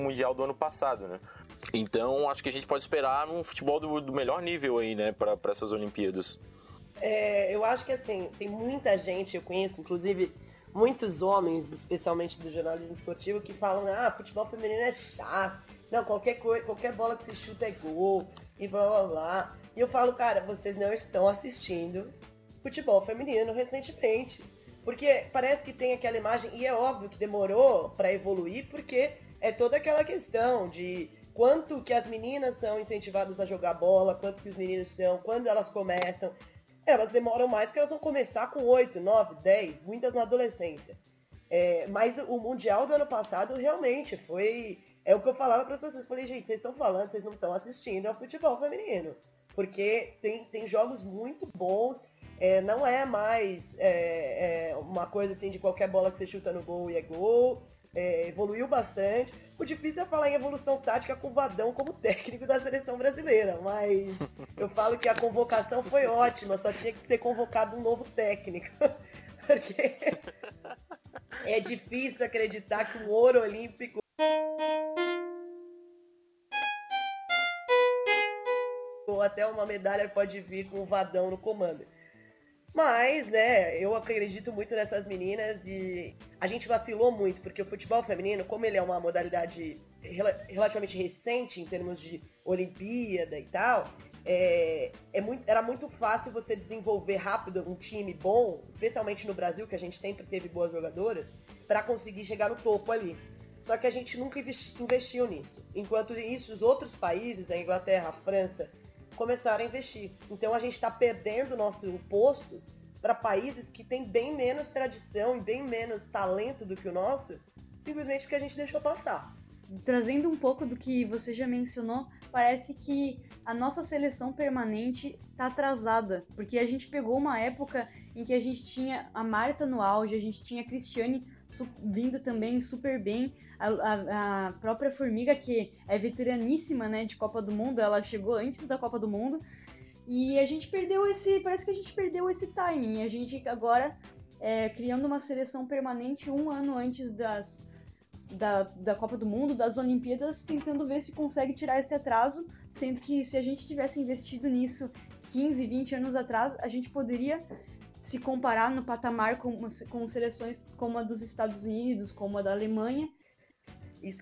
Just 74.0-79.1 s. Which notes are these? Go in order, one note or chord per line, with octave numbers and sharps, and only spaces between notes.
D#4
D#4
F4
G#5
G5
F5
B4
G#4
B4